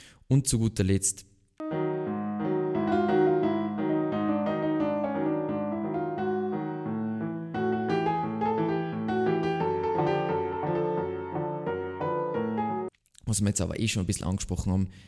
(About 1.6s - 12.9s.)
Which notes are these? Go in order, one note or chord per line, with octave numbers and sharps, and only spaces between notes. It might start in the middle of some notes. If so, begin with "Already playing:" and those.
Already playing: D#4
D#3 F#3
G#2
D#3
F#3
G#2 E4
F#4
F4
D#3 F#3 F#4
F4
G#2 E4
D#3 F#3
D#4
G#2 D#4
D4
D#3 F#3 D#4
D#4
G#2 D4
C#4
D#3 F#3
D4
G#2 D4
E4
D#3 F#3
F4
G#2 F#4
D#3 F#3
A2
E3
A2 F#4
F#4
E3 G4
G#4
A2
G#4
A4
E3
G4
A2
F#4
E3 G4
G4
F#2 A4
A4
D3 F3
G4
F#2 A4
A4
D3 F3
A4
F#2
D3 F3
F#2 A#4
D3 F3 B4
A2 A#4
G#4
F#3